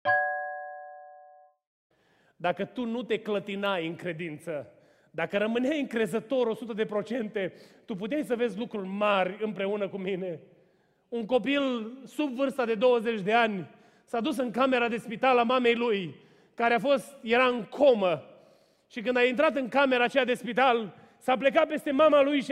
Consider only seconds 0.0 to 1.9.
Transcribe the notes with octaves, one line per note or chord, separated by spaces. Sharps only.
D5 F#5 C6 G#6